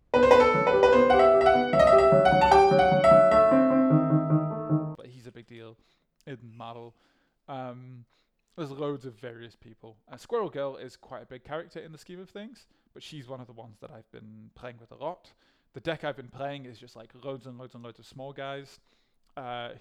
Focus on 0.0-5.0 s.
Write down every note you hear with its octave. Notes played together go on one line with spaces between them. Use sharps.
B3 B4
C5
B3 B4
A4
F#3
B4
G4
B4
B3 C5
G4 F#5
E5
G4
E5
F#5
B3
F#3 E5
D#5
E5
G4
E5
F#3
F#5
F#3
A5
G4 G5
F#3
F#5
F#3
E5
F#3
A3 E5
C4
C4
D#3
D#3
D#3
A3
D#3